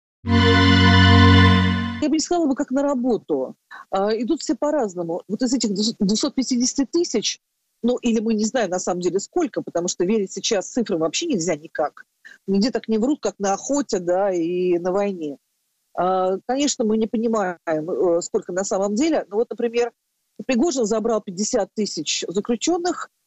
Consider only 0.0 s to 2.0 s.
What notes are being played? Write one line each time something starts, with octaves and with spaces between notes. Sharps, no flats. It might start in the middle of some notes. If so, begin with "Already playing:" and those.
F#2 A#3 B5 C6 F#6 A6